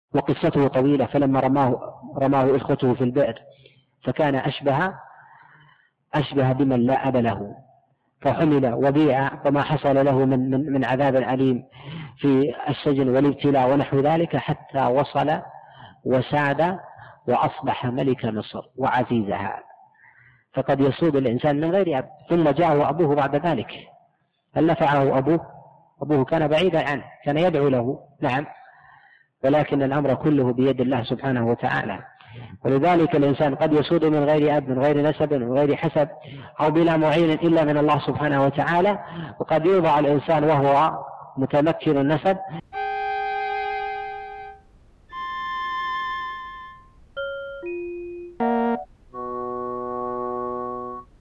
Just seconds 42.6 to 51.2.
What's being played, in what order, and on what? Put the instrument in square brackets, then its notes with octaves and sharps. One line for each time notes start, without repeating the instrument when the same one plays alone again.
[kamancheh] G#4 G5
[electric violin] C6 A6
[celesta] C#5 F6 G7
F4 D#7
[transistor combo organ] A#3 [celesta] D5 E5 F#5
[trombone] B2 [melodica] F#4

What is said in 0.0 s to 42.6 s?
وقصته طويلة فلما رماه رماه إخوته في البئر فكان أشبه أشبه بمن لا أب له. فحمل وبيع وما حصل له من من من عذاب أليم في السجن والابتلاء ونحو ذلك حتى وصل وساد وأصبح ملك مصر وعزيزها. فقد يسود الإنسان من غير أب. ثم جاءه أبوه بعد ذلك. هل نفعه أبوه؟ أبوه كان بعيدا عنه كان يدعو له. نعم. ولكن الأمر كله بيد الله سبحانه وتعالى. ولذلك الإنسان قد يسود من غير أب من غير نسب من غير حسب أو بلا معين إلا من الله سبحانه وتعالى. وقد يوضع الإنسان وهو متمكن النسب